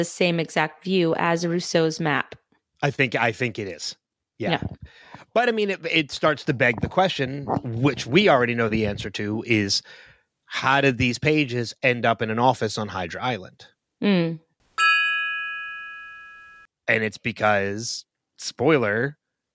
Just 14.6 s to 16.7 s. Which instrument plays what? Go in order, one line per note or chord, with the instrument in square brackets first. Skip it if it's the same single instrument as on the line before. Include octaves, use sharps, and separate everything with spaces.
[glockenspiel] E6 G#6 D#7 F7 F#7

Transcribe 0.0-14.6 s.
the same exact view as Rousseau's map. I think I think it is. Yeah. But I mean it, it starts to beg the question which we already know the answer to is how did these pages end up in an office on Hydra Island? Mm,